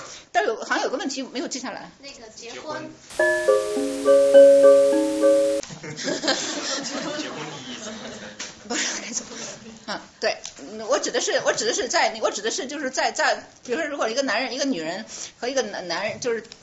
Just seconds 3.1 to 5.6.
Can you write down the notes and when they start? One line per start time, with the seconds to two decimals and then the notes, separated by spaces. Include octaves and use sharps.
3.19 F4 D#5
3.48 G#4 C5
3.76 C#4
4.05 G#4 C#5
4.34 C#4 C#5
4.63 G#4 C#5
4.92 D#4
5.21 G#4 C#5